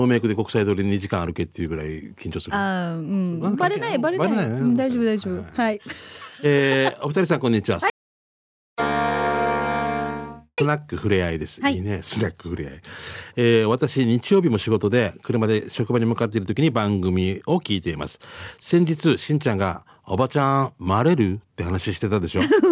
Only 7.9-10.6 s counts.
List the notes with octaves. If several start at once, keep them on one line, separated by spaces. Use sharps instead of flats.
D2 A#3